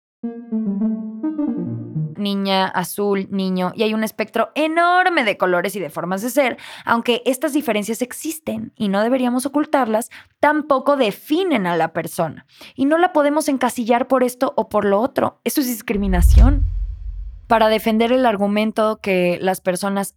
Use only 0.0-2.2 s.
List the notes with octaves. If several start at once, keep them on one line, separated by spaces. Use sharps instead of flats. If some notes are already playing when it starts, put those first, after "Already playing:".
A#3
A3
G3
A3
D#4
D4
A#3
F3
A#2
D#3